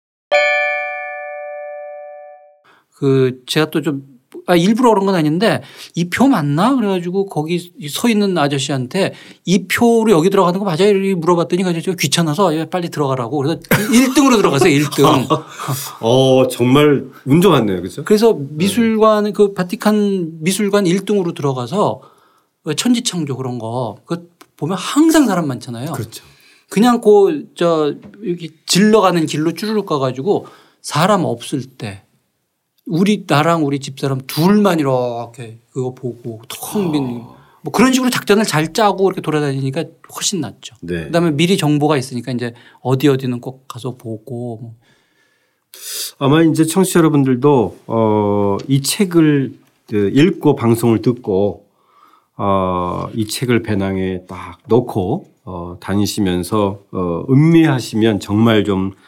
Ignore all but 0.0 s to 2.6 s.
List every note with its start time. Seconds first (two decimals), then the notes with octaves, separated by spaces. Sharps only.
0.32 D5 F#5 D7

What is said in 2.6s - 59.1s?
그 제가 또 좀 아, 일부러 그런 건 아닌데 이 표 맞나? 그래가지고 거기 서 있는 아저씨한테 이 표로 여기 들어가는 거 맞아요? 이렇게 물어봤더니 그 아저씨가 귀찮아서 예, 빨리 들어가라고 그래서 1등으로 들어가세요. 1등. 어 정말 운 좋았네요, 그죠? 그래서 미술관 그 바티칸 미술관 1등으로 들어가서 천지창조 그런 거 그 보면 항상 사람 많잖아요. 그렇죠. 그냥 그 저 여기 질러 가는 길로 쭈르륵 가가지고 사람 없을 때 우리 나랑 우리 집사람 둘만 이렇게 그거 보고 텅빈뭐 그런 식으로 작전을 잘 짜고 이렇게 돌아다니니까 훨씬 낫죠. 네. 그다음에 미리 정보가 있으니까 이제 어디 어디는 꼭 가서 보고 뭐 아마 이제 청취자 여러분들도 어, 이 책을 그 읽고 방송을 듣고 어, 이 책을 배낭에 딱 넣고 어, 다니시면서 어, 음미하시면 정말 좀